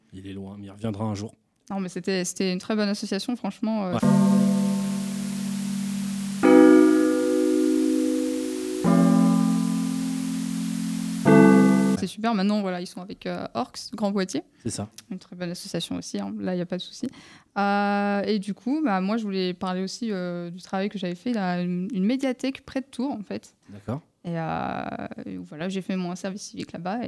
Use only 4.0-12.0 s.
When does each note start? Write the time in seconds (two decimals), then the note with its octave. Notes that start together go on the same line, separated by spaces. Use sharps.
4.02 D3 G3 A#3
6.43 C4 D#4 F#4 B4
8.84 F3 A3 C4
11.25 D3 G3 C4 E4 A4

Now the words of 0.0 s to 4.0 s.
Il est loin, mais il reviendra un jour. Non, mais c'était c'était une très bonne association, franchement, euh, Ouais.